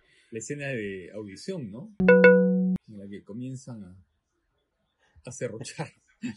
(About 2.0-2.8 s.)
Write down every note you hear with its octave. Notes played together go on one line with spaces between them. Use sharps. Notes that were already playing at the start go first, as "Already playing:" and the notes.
Already playing: F#3
B4
B4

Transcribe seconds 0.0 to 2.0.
escena de audición, ¿no?